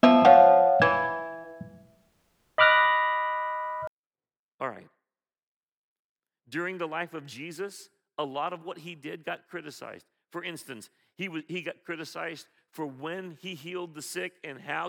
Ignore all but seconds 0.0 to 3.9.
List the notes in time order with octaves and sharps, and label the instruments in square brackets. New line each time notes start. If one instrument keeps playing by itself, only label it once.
[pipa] F3 E5 [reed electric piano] B3
[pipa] F3 [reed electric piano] C#5 F5 F#5
[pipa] E3 [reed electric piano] G#6
[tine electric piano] D#5 B5 D6 F6 F#6 A#6